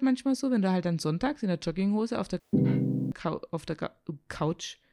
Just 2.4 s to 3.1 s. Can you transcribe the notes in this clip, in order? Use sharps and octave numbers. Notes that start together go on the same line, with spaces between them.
C3 D#3 G3 B3